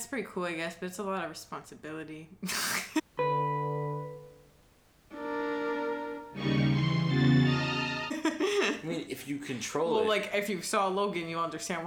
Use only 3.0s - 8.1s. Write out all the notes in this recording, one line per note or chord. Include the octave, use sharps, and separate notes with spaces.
D3 B4
D4 A#4
D#2 C#3 G3 D#4 C#6
E3 C6
E2 C#3 F#4 A6
D#5 A5 A#5 D#6 F6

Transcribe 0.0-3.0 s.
it's pretty cool, I guess, but it's a lot of responsibility.